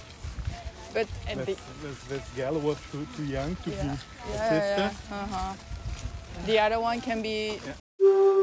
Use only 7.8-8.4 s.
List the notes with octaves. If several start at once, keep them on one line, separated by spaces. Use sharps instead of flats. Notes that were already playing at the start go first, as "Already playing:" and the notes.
G4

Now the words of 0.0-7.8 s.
But and this, the, this, this girl was too, too young to yeah, be yeah, a sister. yeah. Uh-huh. The other one can be Yeah.